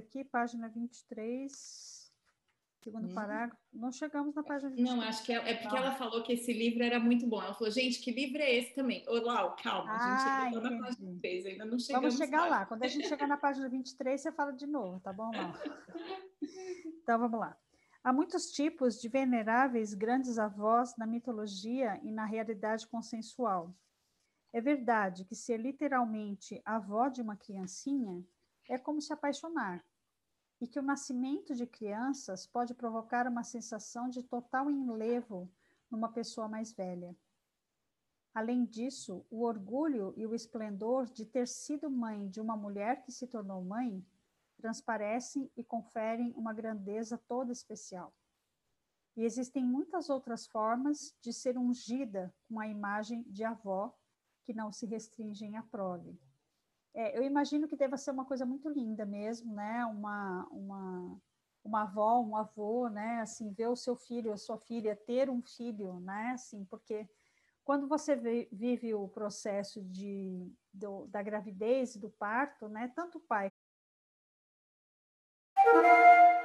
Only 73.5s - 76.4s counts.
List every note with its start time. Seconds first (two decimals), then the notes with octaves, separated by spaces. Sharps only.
75.57 G5
75.65 A#4
75.74 E4
75.82 F5